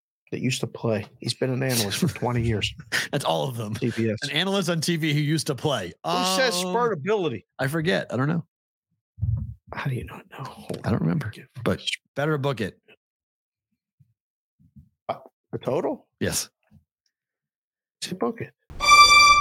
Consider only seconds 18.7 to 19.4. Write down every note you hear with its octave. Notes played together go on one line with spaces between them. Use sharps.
D6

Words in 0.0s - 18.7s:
that used to play. He's been an analyst for 20 years. That's all of them. CBS. An analyst on TV who used to play. Who uh, says spurt ability? I forget. I don't know. How do you not know? Hold I don't remember. But better book it. Uh, the total? Yes. To book it.